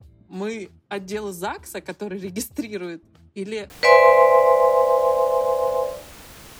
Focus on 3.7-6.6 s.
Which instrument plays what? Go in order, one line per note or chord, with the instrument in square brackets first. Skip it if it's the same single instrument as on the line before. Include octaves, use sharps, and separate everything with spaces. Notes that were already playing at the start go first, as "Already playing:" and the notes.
[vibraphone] B4 C5 D5 E5 G#5 C6